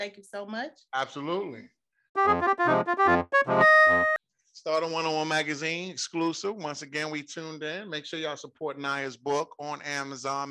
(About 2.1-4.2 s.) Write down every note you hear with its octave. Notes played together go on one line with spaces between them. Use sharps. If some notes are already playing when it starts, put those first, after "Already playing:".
G4
F2 G#4
F4
G4
F4
C3 F3 G#3 D#4
F4
G4
F2 F4
C#5
C3 F3 G#3
D#5
F2